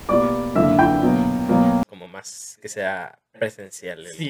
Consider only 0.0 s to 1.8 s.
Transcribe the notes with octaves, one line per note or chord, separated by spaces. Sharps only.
B2 G3 A#3 D5 D6
F#2 D3 A#3 E5 E6
G5 G6
B2 F#3 A#3
B2 F#3 A#3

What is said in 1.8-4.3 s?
como más que sea presencial el Sí.